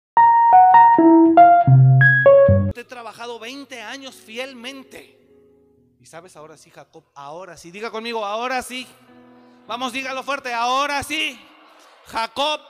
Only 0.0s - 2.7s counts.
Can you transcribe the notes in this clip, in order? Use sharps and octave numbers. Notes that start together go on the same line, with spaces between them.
A#5
F#5
A#5
E4
F5
C3
G#6
C#5
G2